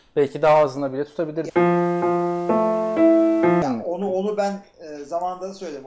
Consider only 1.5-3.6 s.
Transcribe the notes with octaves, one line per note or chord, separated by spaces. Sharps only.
F3
F3
A3
E4
F3